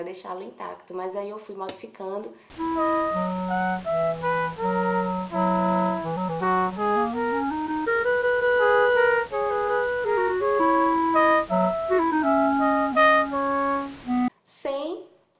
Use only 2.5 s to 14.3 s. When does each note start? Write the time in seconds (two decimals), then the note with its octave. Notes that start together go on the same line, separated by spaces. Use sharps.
2.59 E4
2.77 D#5
3.13 F#3
3.49 F#5
3.86 E3 E5
4.22 B4
4.59 F#3 A#4
5.32 F#3 E4
6.05 E3
6.17 F#3
6.29 E3
6.41 F#3 F#4
6.71 F#3
6.77 G#3 G#4
6.96 A#3
7.14 B3 A#4
7.32 C#4
7.51 D#4
7.68 D#4
7.87 A#4
8.05 B4
8.23 B4
8.41 B4
8.59 G#4
8.96 A#4
9.32 G#4 C#5
9.50 B4
9.69 B4
10.05 G#4 A#4
10.17 F#4
10.29 F#4
10.41 G#4 C#5
10.60 E4
11.14 D#5
11.50 F#3 E5
11.90 F#4
11.99 E4
12.12 D#4
12.23 C#4 E5
12.60 D#5
12.92 B3
12.96 C#4 D#5
13.33 C#5
14.06 B3